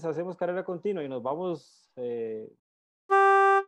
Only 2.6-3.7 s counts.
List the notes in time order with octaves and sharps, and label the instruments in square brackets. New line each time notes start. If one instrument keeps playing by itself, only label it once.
[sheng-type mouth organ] G4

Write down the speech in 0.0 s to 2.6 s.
hacemos carrera continua y nos vamos eh,